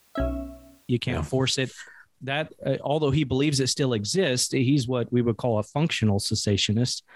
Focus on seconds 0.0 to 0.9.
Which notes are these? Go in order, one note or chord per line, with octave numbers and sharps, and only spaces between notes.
B1 C#4 E5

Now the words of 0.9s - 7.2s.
You can't yeah. force it." That, uh, although he believes it still exists, he's what we would call a functional cessationist.